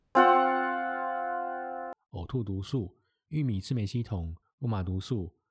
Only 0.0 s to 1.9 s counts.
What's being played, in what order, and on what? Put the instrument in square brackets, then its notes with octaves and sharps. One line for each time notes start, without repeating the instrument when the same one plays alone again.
[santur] C4 F4 F#5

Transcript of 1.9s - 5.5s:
呕吐毒素、玉米赤霉系统、木马毒素。